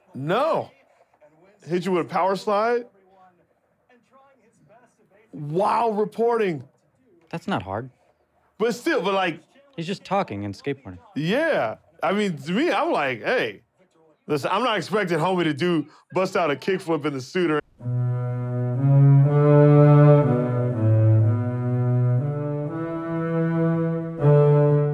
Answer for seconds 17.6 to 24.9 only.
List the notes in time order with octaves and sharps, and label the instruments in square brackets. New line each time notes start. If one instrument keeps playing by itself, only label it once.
[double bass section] B2
C#3
D3
B2
A2
B2
D3
E3
D3